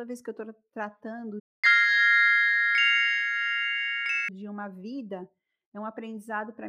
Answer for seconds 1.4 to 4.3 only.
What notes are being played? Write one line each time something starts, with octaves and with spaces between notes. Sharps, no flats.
F6 G#6 A#6 C7
C#7 F7
C#7 E7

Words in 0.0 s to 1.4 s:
vez que eu estou tratando